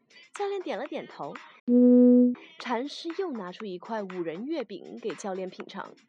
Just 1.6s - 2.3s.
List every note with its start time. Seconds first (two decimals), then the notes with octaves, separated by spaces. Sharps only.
1.69 B3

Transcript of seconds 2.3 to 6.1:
禅师又拿出一块五仁月饼给教练品尝，